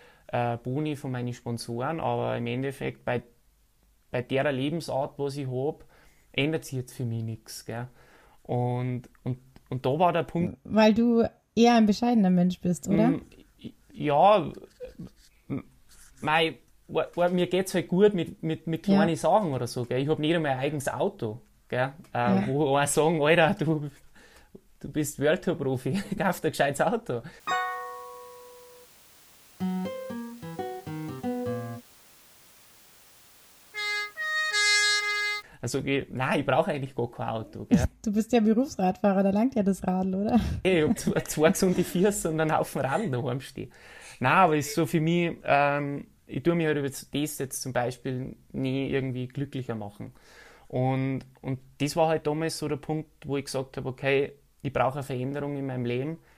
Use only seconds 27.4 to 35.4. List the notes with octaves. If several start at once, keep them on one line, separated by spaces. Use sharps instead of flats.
B4 F#5 C#6 D#6 A#6
F#3
C5
A#3
E3
F#4
D#3
C3
B3
A#2
G#4
D#5
G#4
G#4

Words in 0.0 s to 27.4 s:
äh, Boni von meinen Sponsoren, aber im Endeffekt bei, bei der Lebensart, was ich habe, ändert sich jetzt für mich nichts. Und, und, und da war der Punkt. Weil du eher ein bescheidener Mensch bist, oder? Mm, ja, mein, mir geht es halt gut mit, mit, mit kleinen ja. Sachen oder so. Gell? Ich habe nicht einmal ein eigenes Auto. Gell? Äh, ja. Wo auch sagen, Alter, du, du bist World Tour Profi, kauf dir ein gescheites Auto.